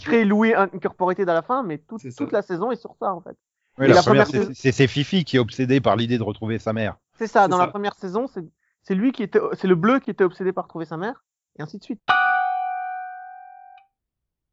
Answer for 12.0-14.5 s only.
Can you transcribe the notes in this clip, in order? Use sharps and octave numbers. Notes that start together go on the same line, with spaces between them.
F#5 G5 D6 D#6 F#6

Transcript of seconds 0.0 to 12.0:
qui crée Louis Incorporated à la fin, mais toute, la saison est sur ça, en fait. Oui, la, la première, première c'est- Fifi qui est obsédée par l'idée de retrouver sa mère. C'est ça, C'est dans ça. la première saison, c'est, c'est lui qui était, c'est le bleu qui était obsédé par trouver sa mère, et ainsi de suite.